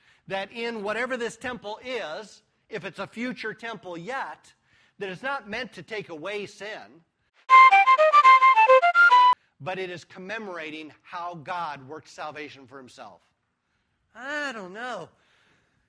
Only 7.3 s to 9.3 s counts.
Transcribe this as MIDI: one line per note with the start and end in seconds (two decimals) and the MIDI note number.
7.50 7.68 84
7.71 7.85 79
7.86 7.94 84
7.98 8.12 75
8.12 8.20 86
8.24 8.39 84
8.41 8.55 84
8.55 8.67 81
8.68 8.78 72
8.82 8.90 77
8.94 9.08 89
9.10 9.31 83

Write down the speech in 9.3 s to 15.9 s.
but it is commemorating how God worked salvation for himself. I don't know.